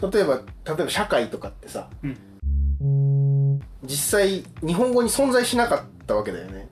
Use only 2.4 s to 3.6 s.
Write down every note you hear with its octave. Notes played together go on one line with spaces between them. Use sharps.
C#2
C#3